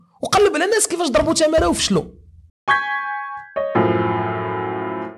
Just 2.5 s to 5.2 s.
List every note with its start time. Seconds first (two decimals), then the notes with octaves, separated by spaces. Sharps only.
2.68 G#5 C#6 G6 G#6 B6
3.56 C#5 D#5
3.75 F#2 A2 F3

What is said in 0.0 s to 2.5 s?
وقلب على الناس كيفاش ضربوا تماره وفشلوا.